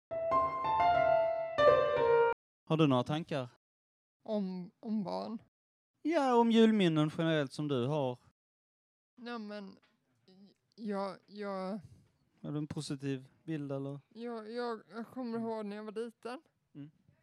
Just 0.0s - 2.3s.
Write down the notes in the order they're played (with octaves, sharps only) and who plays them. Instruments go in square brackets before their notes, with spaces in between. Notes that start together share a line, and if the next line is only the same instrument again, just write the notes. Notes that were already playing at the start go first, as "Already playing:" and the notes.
[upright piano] E5
C6
A5
F5
E5
D5
C5
A#4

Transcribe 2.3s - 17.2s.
Har du några tankar? om, om barn. Ja, om julminnen generellt som du har. Nej men, jag, jag, Har du en positiv bild eller? jag, jag, jag kommer ihåg när jag var liten. Mm.